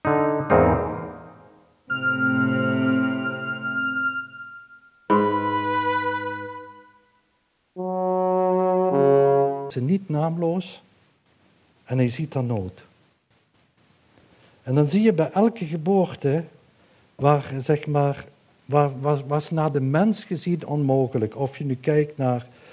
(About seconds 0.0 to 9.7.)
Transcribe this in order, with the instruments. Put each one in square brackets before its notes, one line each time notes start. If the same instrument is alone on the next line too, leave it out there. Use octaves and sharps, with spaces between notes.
[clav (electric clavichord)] D3 D#4
E2 G#2 A#3 C4 D#4
[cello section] A2 C3 C4 [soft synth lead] F6
[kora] G#2 [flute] B4 [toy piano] B5 C6
[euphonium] F#3
C#3